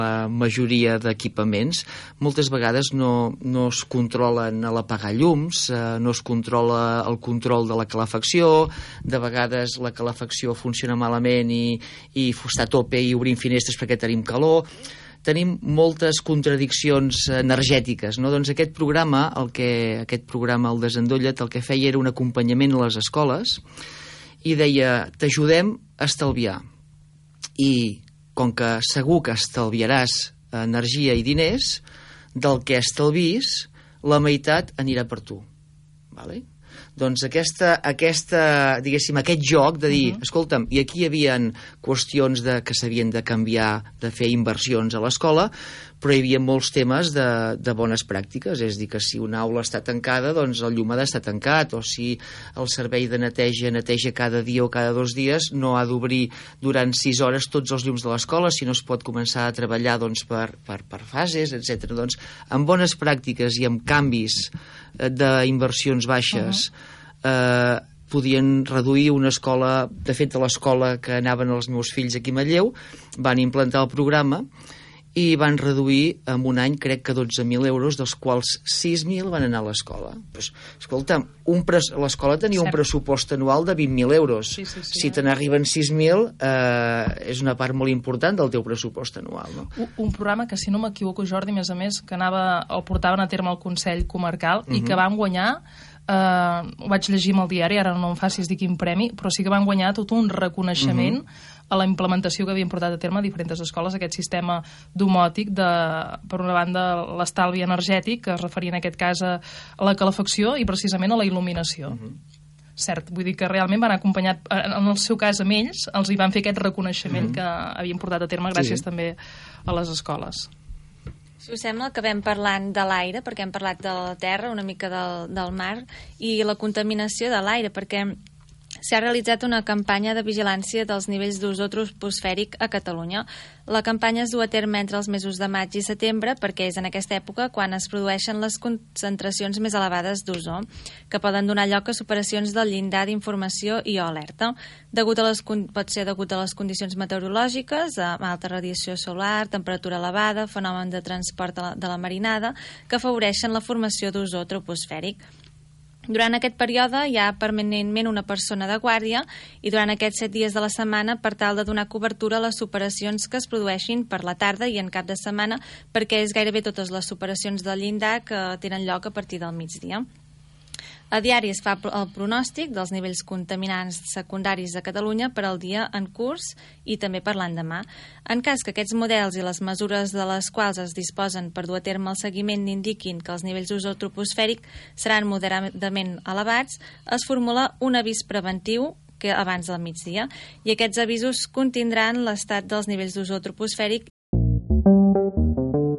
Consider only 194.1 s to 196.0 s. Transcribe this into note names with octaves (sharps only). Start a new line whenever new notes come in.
A#1
D2
G3
G3
D#2
C3
D3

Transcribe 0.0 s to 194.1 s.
la majoria d'equipaments, moltes vegades no, no es controlen a l'apagar llums, eh, no es controla el control de la calefacció, de vegades la calefacció funciona malament i, i està a tope i obrim finestres perquè tenim calor tenim moltes contradiccions energètiques, no? Doncs aquest programa, el que, aquest programa, el Desendolla't, el que feia era un acompanyament a les escoles i deia, t'ajudem a estalviar i com que segur que estalviaràs energia i diners, del que estalvis, la meitat anirà per tu. Vale? doncs aquesta, aquesta, diguéssim, aquest joc de dir, uh -huh. escolta'm, i aquí hi havia qüestions de, que s'havien de canviar, de fer inversions a l'escola, però hi havia molts temes de, de bones pràctiques, és dir, que si una aula està tancada, doncs el llum ha d'estar tancat, o si el servei de neteja neteja cada dia o cada dos dies, no ha d'obrir durant sis hores tots els llums de l'escola, si no es pot començar a treballar doncs, per, per, per fases, etc. Doncs, amb bones pràctiques i amb canvis Eh, d'inversions baixes uh -huh. eh, podien reduir una escola, de fet a l'escola que anaven els meus fills aquí a Matlleu van implantar el programa i van reduir en un any crec que 12.000 euros, dels quals 6.000 van anar a l'escola. Pues, escolta, l'escola tenia Cert. un pressupost anual de 20.000 euros. Sí, sí, sí, si te n'arriben 6.000 eh, és una part molt important del teu pressupost anual. No? Un, un programa que, si no m'equivoco, Jordi, més a més, que anava, el portaven a terme al Consell Comarcal uh -huh. i que mhm. van guanyar eh, ho vaig llegir amb el diari, ara no em facis dir quin premi, però sí que van guanyar tot un reconeixement uh -huh a la implementació que havien portat a terme a diferents escoles, aquest sistema domòtic de, per una banda, l'estalvi energètic, que es referia en aquest cas a, la calefacció i precisament a la il·luminació. Uh -huh. Cert, vull dir que realment van acompanyar, en el seu cas amb ells, els hi van fer aquest reconeixement uh -huh. que havien portat a terme gràcies sí. també a les escoles. Si us sembla, acabem parlant de l'aire, perquè hem parlat de la terra, una mica del, del mar, i la contaminació de l'aire, perquè s'ha realitzat una campanya de vigilància dels nivells d'ozó troposfèric a Catalunya. La campanya es du a terme entre els mesos de maig i setembre perquè és en aquesta època quan es produeixen les concentracions més elevades d'ozó, que poden donar lloc a superacions del llindar d'informació i o alerta. Degut a les, pot ser degut a les condicions meteorològiques, a alta radiació solar, temperatura elevada, fenomen de transport de la, de la marinada, que afavoreixen la formació d'ozó troposfèric. Durant aquest període hi ha permanentment una persona de guàrdia i durant aquests set dies de la setmana per tal de donar cobertura a les superacions que es produeixin per la tarda i en cap de setmana perquè és gairebé totes les superacions del llindar que tenen lloc a partir del migdia. A diari es fa el pronòstic dels nivells contaminants secundaris de Catalunya per al dia en curs i també per l'endemà. En cas que aquests models i les mesures de les quals es disposen per dur a terme el seguiment indiquin que els nivells d'ozó troposfèric seran moderadament elevats, es formula un avís preventiu que abans del migdia, i aquests avisos contindran l'estat dels nivells d'ozó troposfèric